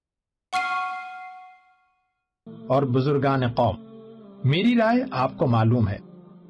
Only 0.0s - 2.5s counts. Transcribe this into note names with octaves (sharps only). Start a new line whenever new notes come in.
F#5 C#6 F6 C7 D#7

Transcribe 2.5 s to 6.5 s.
اور بزرگان قوم، میری رائے آپ کو معلوم ہے۔